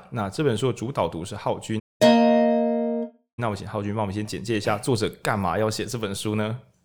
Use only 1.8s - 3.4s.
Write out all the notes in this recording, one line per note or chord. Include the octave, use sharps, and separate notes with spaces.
A#3 D#5